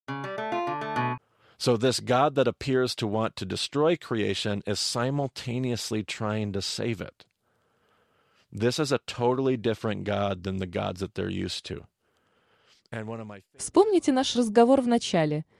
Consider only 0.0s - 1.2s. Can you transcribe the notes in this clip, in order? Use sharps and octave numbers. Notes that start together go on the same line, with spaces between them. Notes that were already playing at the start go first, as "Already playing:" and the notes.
C#3
G3
A3
F4
D3
A3
B2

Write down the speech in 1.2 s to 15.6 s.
So, this God that appears to want to destroy creation is simultaneously trying to save it. This is a totally different God than the gods that they're used to. And one of my Вспомните наш разговор в начале,